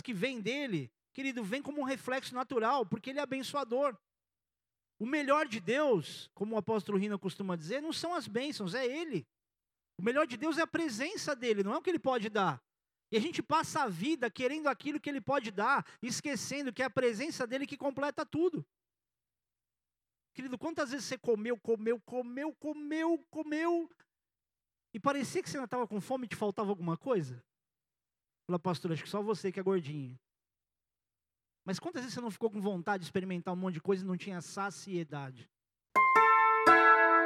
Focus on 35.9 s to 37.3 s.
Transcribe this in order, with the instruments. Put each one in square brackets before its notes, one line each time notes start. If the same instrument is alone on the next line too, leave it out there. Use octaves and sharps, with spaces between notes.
[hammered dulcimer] C6
A4
E4 E5 F#5